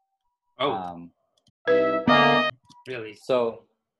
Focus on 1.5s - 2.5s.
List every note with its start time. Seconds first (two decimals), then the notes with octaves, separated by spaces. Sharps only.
1.68 C2 D#4 B4 E5
2.08 D3 A#3 B3 D#5 E5 G#5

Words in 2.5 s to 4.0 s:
really? so